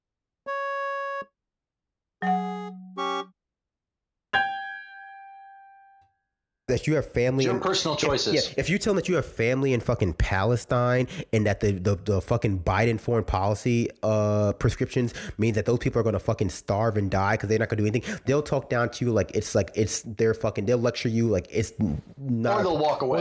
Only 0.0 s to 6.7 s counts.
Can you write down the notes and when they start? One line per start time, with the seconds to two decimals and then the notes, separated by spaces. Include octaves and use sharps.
0.47 C#5
2.22 F#3 G#4 F#5
2.98 C#4 G4 C#6
4.33 G5 G6 G#6 F7